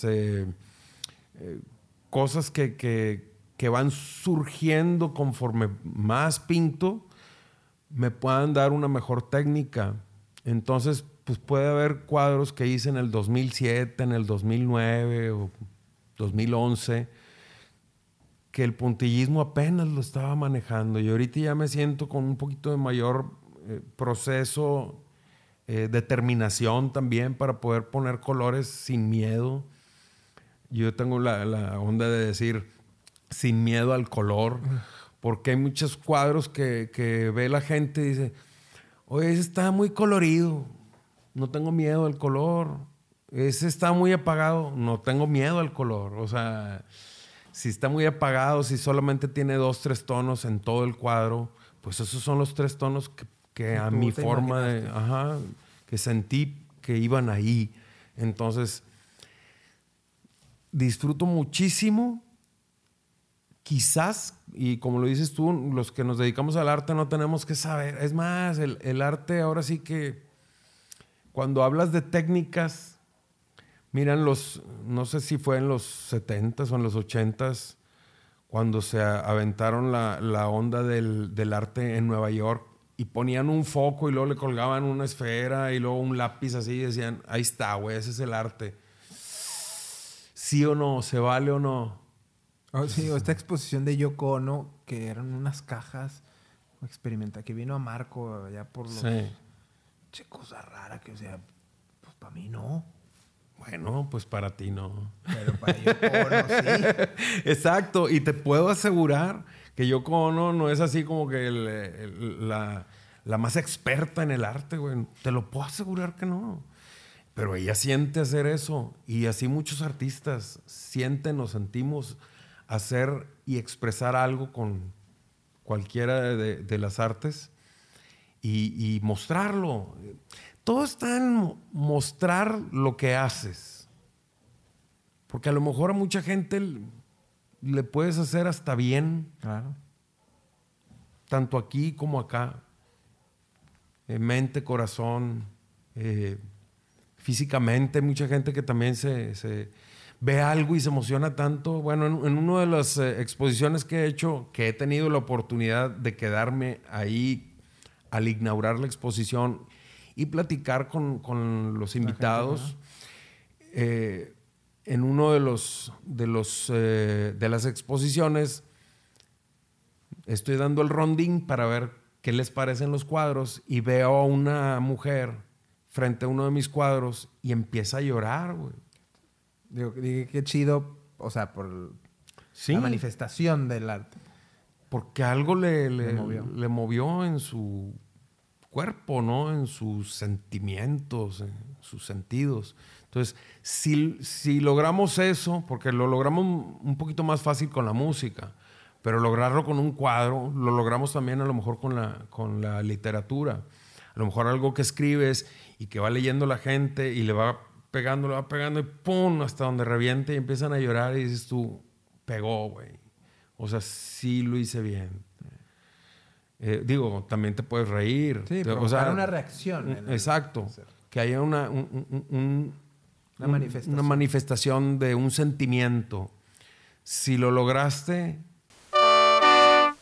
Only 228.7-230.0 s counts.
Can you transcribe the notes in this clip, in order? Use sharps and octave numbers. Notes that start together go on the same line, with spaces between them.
A3 F#4 D5
B3 D4 F#4 D5